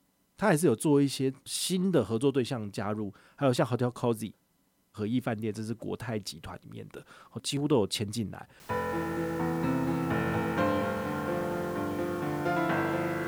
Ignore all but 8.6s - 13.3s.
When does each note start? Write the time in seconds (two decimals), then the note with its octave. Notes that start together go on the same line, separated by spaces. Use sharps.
8.69 F1 B4
8.93 E3
9.17 E3
9.39 E2
9.63 C3
9.87 E3
10.10 F1
10.34 F1
10.57 G2 C5
10.81 G2
11.05 D3
11.28 F3
11.51 F3
11.75 G2
11.98 F3
12.22 D3
12.45 F3 F4
12.56 E4
12.69 G1
12.78 E4
12.93 F3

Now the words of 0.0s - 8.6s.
它还是有做一些新的合作对象加入，还有像 Hotel Cozy。和义饭店，这是国泰集团里面的，几乎都有签进来。